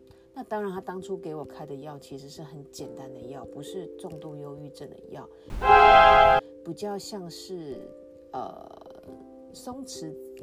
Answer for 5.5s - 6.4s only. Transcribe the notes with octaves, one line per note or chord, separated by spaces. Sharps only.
G#4 C5 E5 F5 G5 G#5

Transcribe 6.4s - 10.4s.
比较像是呃松弛、